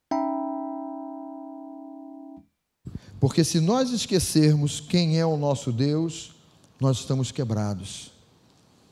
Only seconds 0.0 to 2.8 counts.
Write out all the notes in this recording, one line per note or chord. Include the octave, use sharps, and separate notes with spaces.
C#4 D#4 E5 G5 A#5 B5